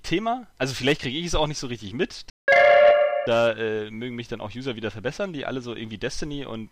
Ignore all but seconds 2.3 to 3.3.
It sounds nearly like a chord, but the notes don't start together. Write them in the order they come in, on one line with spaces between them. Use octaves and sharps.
C#5 F5 D5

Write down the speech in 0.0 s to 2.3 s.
Thema. Also vielleicht kriege ich es auch nicht so richtig mit.